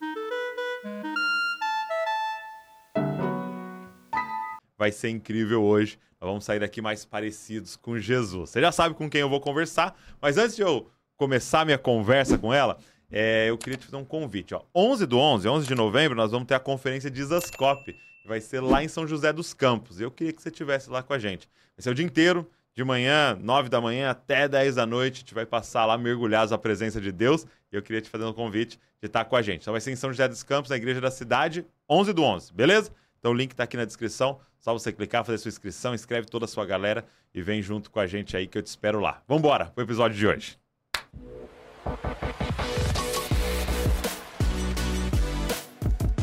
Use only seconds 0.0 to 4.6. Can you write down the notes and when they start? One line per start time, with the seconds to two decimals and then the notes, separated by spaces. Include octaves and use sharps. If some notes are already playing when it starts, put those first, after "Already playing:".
0.01 D#4
0.16 A4
0.31 B4
0.57 B4
0.84 G#3
1.03 D#4
1.16 F6
1.61 A5
1.90 E5
2.06 A5
2.95 C2 D3 E5
3.19 F#3 B3 F#4
4.13 A5 B5 D#6 B6